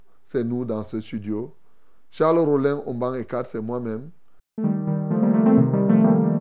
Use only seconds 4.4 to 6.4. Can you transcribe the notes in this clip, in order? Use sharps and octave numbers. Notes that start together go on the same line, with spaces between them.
A3
D#3 G3
D#3 G3
F3 A3
G3 A#3
F3 A3
A3 C4
C3 D#3
D#3 G3
F3 A3
G3 A#3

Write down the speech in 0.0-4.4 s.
c'est nous dans ce studio. Charles Rollin, Omban et 4, c'est moi-même